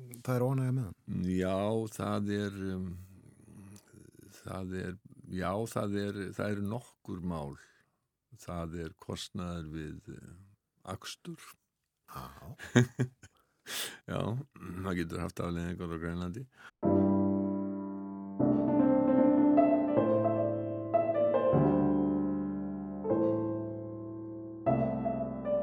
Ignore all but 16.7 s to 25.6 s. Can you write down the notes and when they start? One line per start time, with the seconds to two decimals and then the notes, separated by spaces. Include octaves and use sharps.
16.83 G2 G3 E4
18.39 C2 C3 A3 D4
18.68 D4
18.79 C4
19.08 C4
19.18 D4
19.37 D4
19.57 E5
19.87 D5
19.96 A2 A3 C5
20.24 E5
20.36 D5
20.94 E5
21.14 D5
21.34 C5
21.52 D2 D3 G3
23.04 A4
23.10 A2 E3 A3 C5
24.66 C2 C3 A3 E5
25.05 E5
25.45 D5